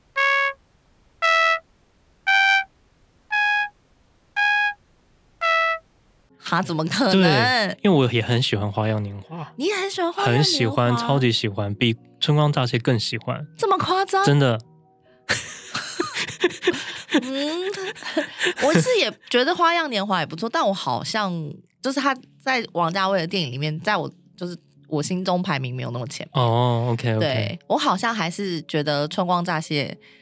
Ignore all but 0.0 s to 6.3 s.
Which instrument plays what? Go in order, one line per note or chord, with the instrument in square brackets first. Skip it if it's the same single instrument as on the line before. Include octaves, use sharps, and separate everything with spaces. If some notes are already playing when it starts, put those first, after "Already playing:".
[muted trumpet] C#5
E5
G5
G#5
G#5
E5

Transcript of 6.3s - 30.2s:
他怎么可能？对，因为我也很喜欢《花样年华》，你也很喜欢《花样年华》，很喜欢，超级喜欢，比《春光乍泄》更喜欢。这么夸张？真的。嗯，我是也觉得《花样年华》也不错，但我好像就是他在王家卫的电影里面，在我就是我心中排名没有那么前面。哦，OK，对，我好像还是觉得《春光乍泄》